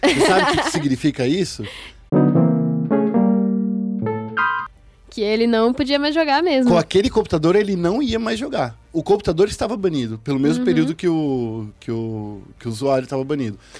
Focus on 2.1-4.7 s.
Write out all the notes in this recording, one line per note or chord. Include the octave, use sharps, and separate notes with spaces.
D3 F#3 B3 D#4
C#3 E3 A#3 C4
A3 C#4 G#4
G3 A#3
A2 A4
B5 C6 D#6 F6 G6